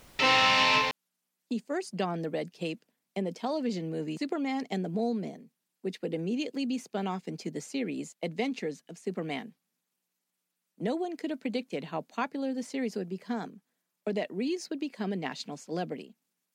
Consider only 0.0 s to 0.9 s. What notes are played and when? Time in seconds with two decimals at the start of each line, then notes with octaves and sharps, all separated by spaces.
0.20 C4 D#4 A4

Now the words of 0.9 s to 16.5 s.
He first donned the red cape in the television movie Superman and the Mole Men, which would immediately be spun off into the series Adventures of Superman. No one could have predicted how popular the series would become, or that Reeves would become a national celebrity.